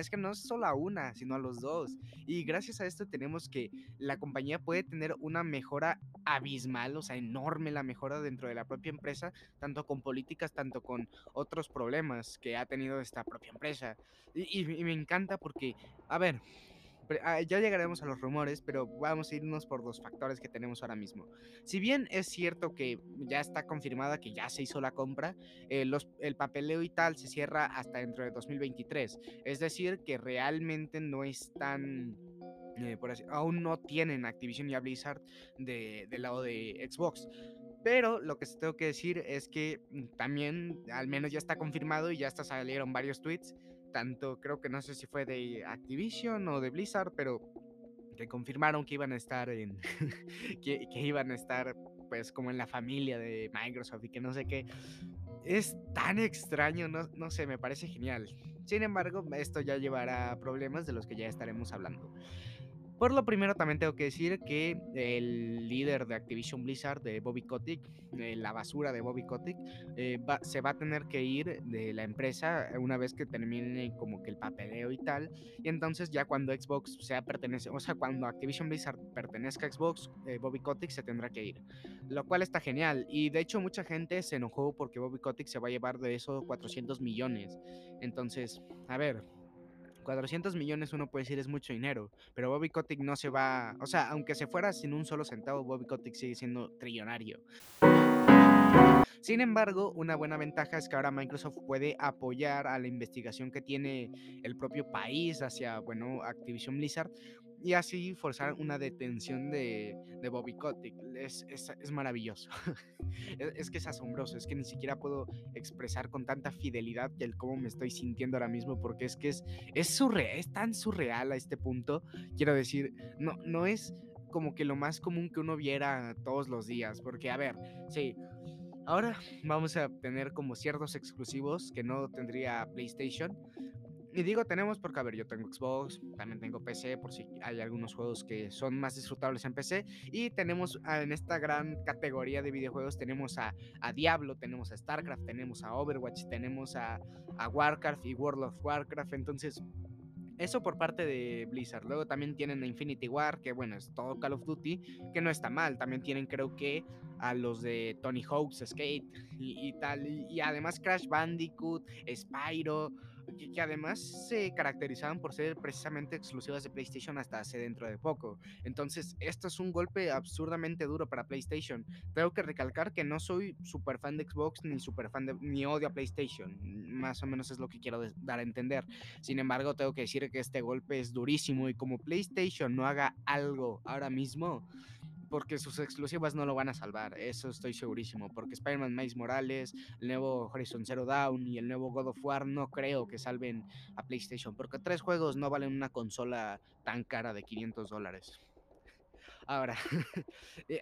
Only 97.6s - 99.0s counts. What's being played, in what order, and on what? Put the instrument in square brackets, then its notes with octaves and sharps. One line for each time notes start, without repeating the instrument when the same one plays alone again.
[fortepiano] D#3 F#3 B3
F#2 C#3 G#3 B3 G#4
D#2 C#3 B3 F#4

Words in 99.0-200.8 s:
Sin embargo, una buena ventaja es que ahora Microsoft puede apoyar a la investigación que tiene el propio país hacia, bueno, Activision Blizzard y así forzar una detención de, de Bobby Kotick. Es, es, maravilloso. es, es que es asombroso, es que ni siquiera puedo expresar con tanta fidelidad el cómo me estoy sintiendo ahora mismo, porque es que es, es surreal, es tan surreal a este punto. Quiero decir, no, no es como que lo más común que uno viera todos los días, porque a ver, sí. Ahora vamos a tener como ciertos exclusivos que no tendría PlayStation. Y digo tenemos porque, a ver, yo tengo Xbox, también tengo PC, por si hay algunos juegos que son más disfrutables en PC. Y tenemos ah, en esta gran categoría de videojuegos, tenemos a, a Diablo, tenemos a StarCraft, tenemos a Overwatch, tenemos a, a Warcraft y World of Warcraft. Entonces, eso por parte de Blizzard. Luego también tienen a Infinity War, que bueno, es todo Call of Duty, que no está mal. También tienen creo que a los de Tony Hawk's Skate y, tal. Y además Crash Bandicoot, Spyro, que, que además se caracterizaban por ser precisamente exclusivas de PlayStation hasta hace dentro de poco. Entonces, esto es un golpe absurdamente duro para PlayStation. Tengo que recalcar que no soy super fan de Xbox ni super fan de ni odio a PlayStation. Más o menos es lo que quiero dar a entender. Sin embargo, tengo que decir que este golpe es durísimo y como PlayStation no haga algo ahora mismo, porque sus exclusivas no lo van a salvar, eso estoy segurísimo, porque Spider-Man Miles Morales, el nuevo Horizon Zero Dawn y el nuevo God of War no creo que salven a PlayStation, porque tres juegos no valen una consola tan cara de 500 dólares. Ahora, eh,